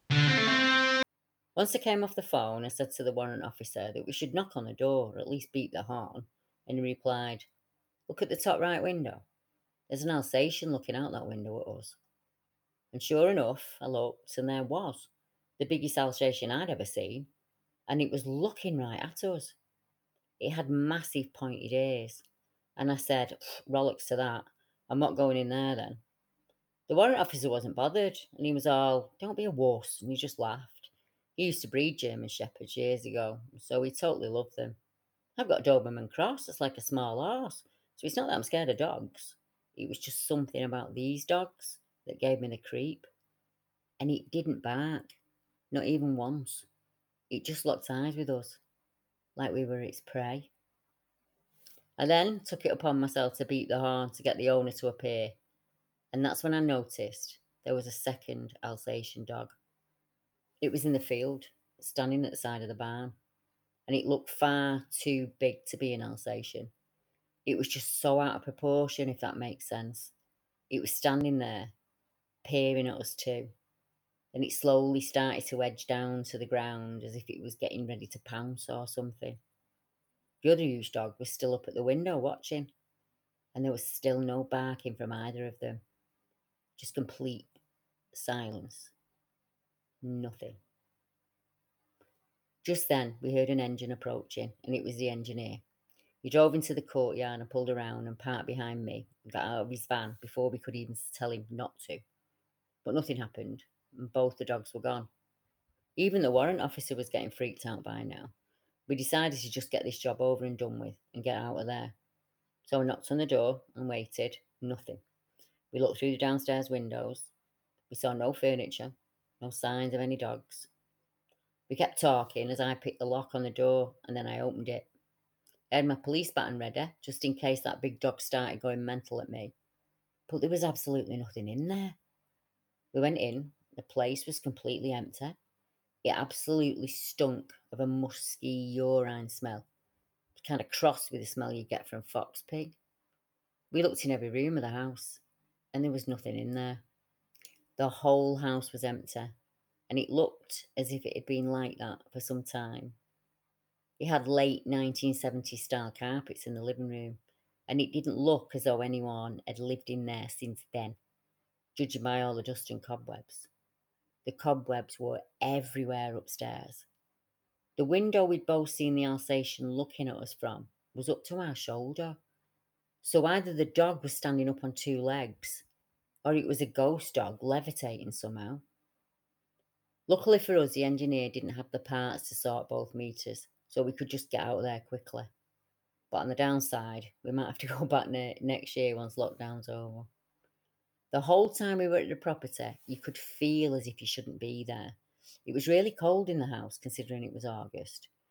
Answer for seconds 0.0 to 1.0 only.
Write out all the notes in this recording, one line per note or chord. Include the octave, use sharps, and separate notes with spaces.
D3
C4
A3
C4